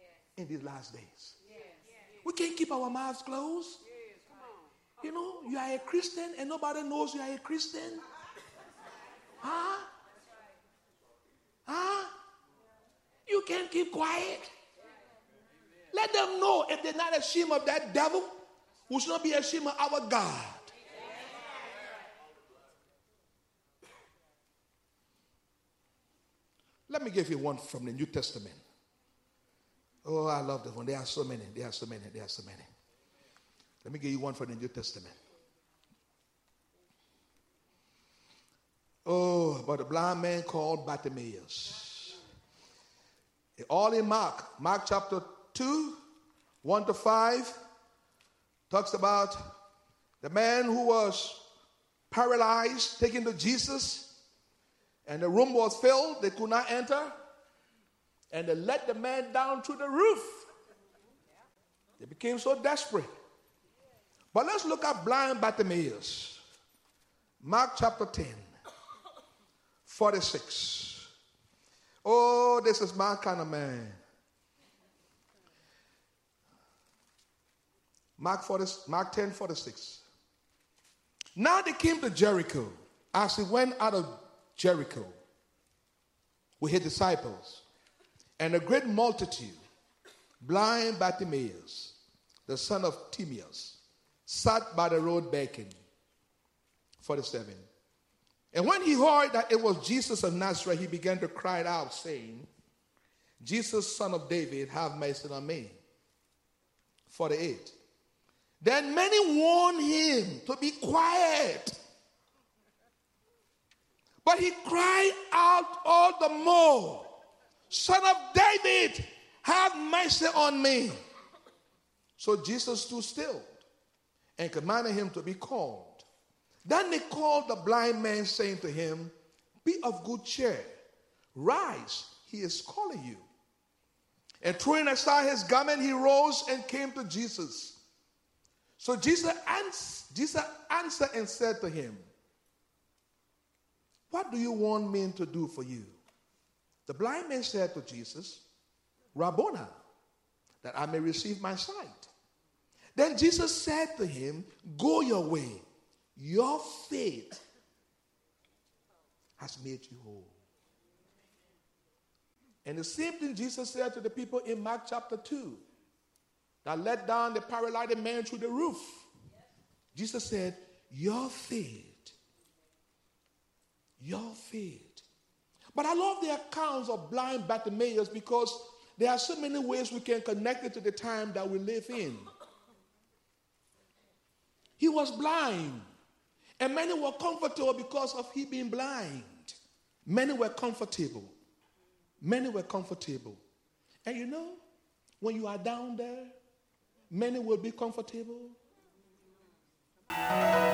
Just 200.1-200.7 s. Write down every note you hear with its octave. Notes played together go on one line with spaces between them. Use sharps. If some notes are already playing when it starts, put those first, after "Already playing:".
Already playing: E2 F#5 A5
F#3 D#5
E5
B4 D#5